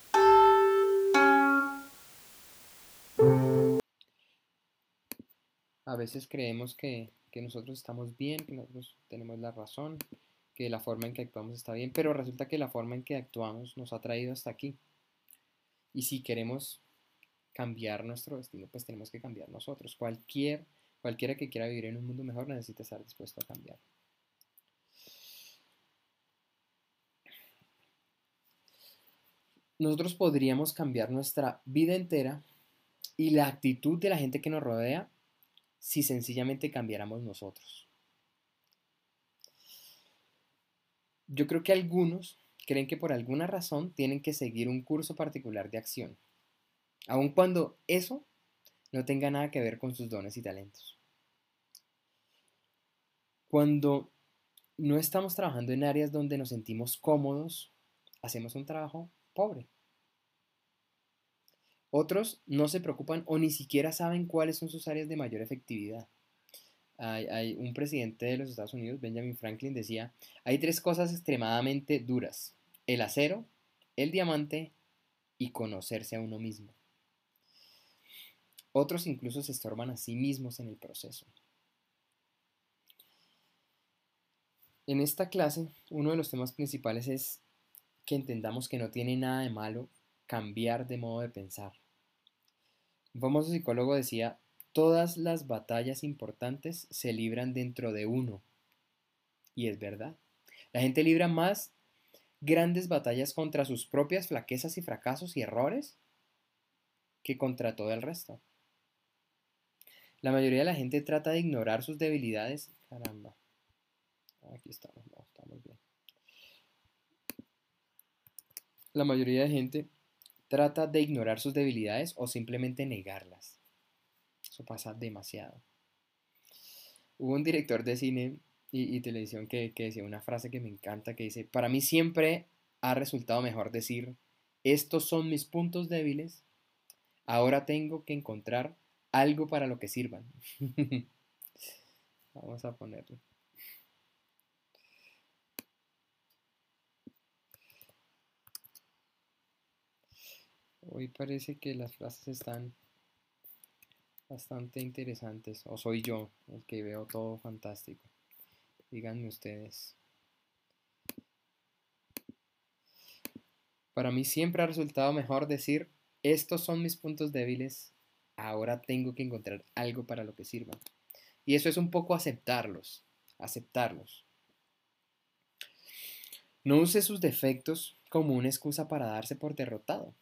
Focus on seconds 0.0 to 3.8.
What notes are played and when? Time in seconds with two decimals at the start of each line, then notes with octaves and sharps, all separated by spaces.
0.14 G4 A4
1.14 C#4
3.19 C3 A4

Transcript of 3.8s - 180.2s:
A veces creemos que, que nosotros estamos bien, que nosotros tenemos la razón, que la forma en que actuamos está bien, pero resulta que la forma en que actuamos nos ha traído hasta aquí. Y si queremos cambiar nuestro destino, pues tenemos que cambiar nosotros. Cualquier, cualquiera que quiera vivir en un mundo mejor necesita estar dispuesto a cambiar. Nosotros podríamos cambiar nuestra vida entera y la actitud de la gente que nos rodea si sencillamente cambiáramos nosotros. Yo creo que algunos creen que por alguna razón tienen que seguir un curso particular de acción, aun cuando eso no tenga nada que ver con sus dones y talentos. Cuando no estamos trabajando en áreas donde nos sentimos cómodos, hacemos un trabajo pobre. Otros no se preocupan o ni siquiera saben cuáles son sus áreas de mayor efectividad. Hay, un presidente de los Estados Unidos, Benjamin Franklin, decía, hay tres cosas extremadamente duras el acero, el diamante y conocerse a uno mismo. Otros incluso se estorban a sí mismos en el proceso. En esta clase, uno de los temas principales es que entendamos que no tiene nada de malo cambiar de modo de pensar. Un famoso psicólogo decía, todas las batallas importantes se libran dentro de uno. Y es verdad. La gente libra más grandes batallas contra sus propias flaquezas y fracasos y errores que contra todo el resto. La mayoría de la gente trata de ignorar sus debilidades. Caramba. Aquí estamos, estamos bien. La mayoría de gente trata de ignorar sus debilidades o simplemente negarlas. Eso pasa demasiado. Hubo un director de cine y, televisión que, que decía una frase que me encanta, que dice, para mí siempre ha resultado mejor decir, estos son mis puntos débiles, ahora tengo que encontrar algo para lo que sirvan. Vamos a ponerlo. Hoy parece que las frases están bastante interesantes, o soy yo el que veo todo fantástico. Díganme ustedes. Para mí siempre ha resultado mejor decir, estos son mis puntos débiles, ahora tengo que encontrar algo para lo que sirvan. Y eso es un poco aceptarlos, aceptarlos. No use sus defectos como una excusa para darse por derrotado.